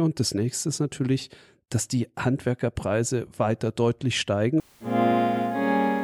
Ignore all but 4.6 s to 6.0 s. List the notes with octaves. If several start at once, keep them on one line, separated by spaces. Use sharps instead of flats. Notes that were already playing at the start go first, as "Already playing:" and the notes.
A#2 G#3 C4 F4
G3 A#3 C#4 G#4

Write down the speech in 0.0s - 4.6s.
Und das nächste ist natürlich, dass die Handwerkerpreise weiter deutlich steigen.